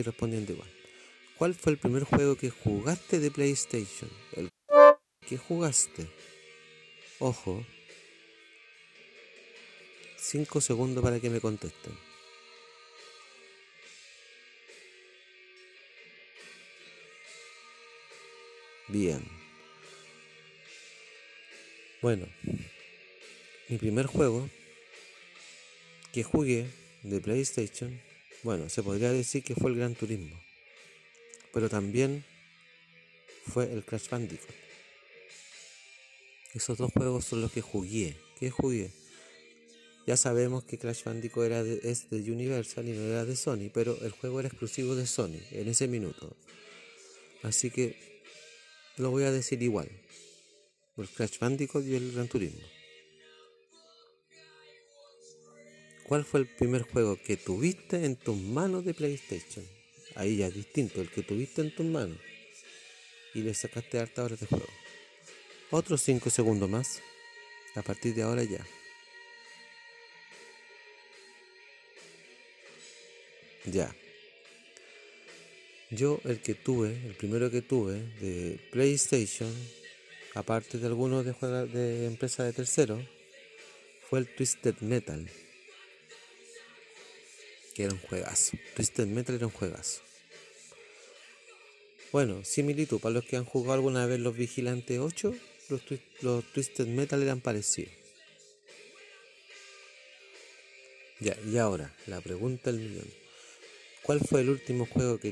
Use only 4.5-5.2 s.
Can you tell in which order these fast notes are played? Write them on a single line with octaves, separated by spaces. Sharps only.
D5 D4 C5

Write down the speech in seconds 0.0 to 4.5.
respondiendo igual. ¿Cuál fue el primer juego que jugaste de PlayStation? El